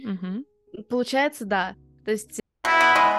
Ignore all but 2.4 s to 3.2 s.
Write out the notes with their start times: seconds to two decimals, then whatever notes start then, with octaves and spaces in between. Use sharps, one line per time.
2.65 B2 E4
2.81 B3
2.96 G#3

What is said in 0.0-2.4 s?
Угу. Получается, да. То есть